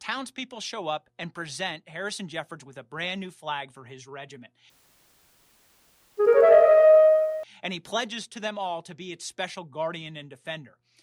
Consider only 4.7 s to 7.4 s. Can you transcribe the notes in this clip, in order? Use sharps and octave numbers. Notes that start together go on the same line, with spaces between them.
G#4
A#4
C#5
E5
D#5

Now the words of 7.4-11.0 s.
And he pledges to them all to be its special guardian and defender.